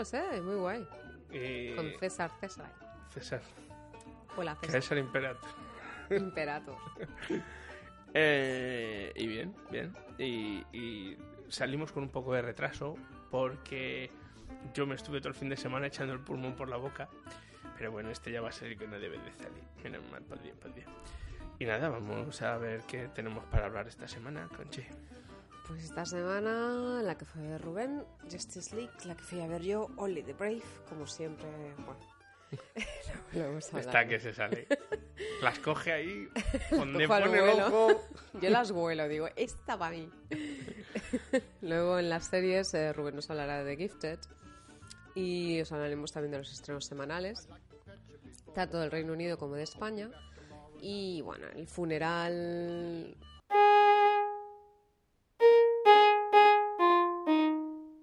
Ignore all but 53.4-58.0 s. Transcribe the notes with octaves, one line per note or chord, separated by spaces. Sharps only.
G#4
A#4
G#4
G#4
F4
D#4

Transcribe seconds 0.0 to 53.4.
sé, es muy guay. Y Con César César. César, Hola, César. el imperator. Imperator. Eh, y bien, bien. Y, y salimos con un poco de retraso porque yo me estuve todo el fin de semana echando el pulmón por la boca. Pero bueno, este ya va a ser el que no debe de salir. Menos mal, pues bien, pues bien. Y nada, vamos a ver qué tenemos para hablar esta semana, Conchi. Pues esta semana la que fue a ver Rubén, Justice League, la que fui a ver yo, Only the Brave, como siempre, bueno. lo hemos hablado. Está que se sale. Las coge ahí, donde pone el vuelo. ojo. Yo las vuelo, digo, esta para mí. Luego en las series, eh, Rubén nos hablará de The Gifted y os hablaremos también de los estrenos semanales, tanto del Reino Unido como de España. Y bueno, el funeral,